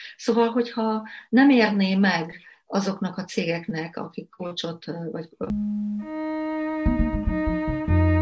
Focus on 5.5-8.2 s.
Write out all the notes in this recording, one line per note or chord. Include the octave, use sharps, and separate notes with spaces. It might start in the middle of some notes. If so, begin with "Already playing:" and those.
Already playing: G#3
D#4
B3
A#3
G#3
F#3 D#4
F3
C#3
F2 D#4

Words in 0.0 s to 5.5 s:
Szóval, hogyha nem érné meg azoknak a cégeknek, akik coachot vagy